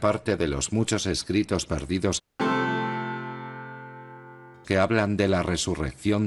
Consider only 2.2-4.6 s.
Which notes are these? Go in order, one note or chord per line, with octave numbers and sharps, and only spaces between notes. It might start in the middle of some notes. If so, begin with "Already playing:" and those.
C3 F3 A3 A4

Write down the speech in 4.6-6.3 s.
que hablan de la resurrección